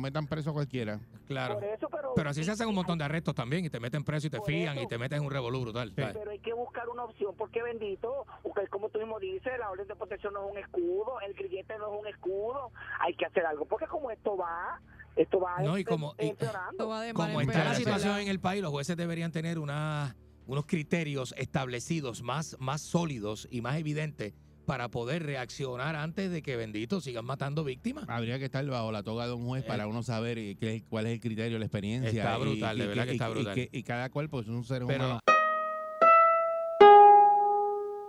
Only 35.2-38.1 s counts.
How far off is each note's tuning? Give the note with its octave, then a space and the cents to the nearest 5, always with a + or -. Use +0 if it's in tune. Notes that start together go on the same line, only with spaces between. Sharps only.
D#5 +15
E5 +10
G#4 -20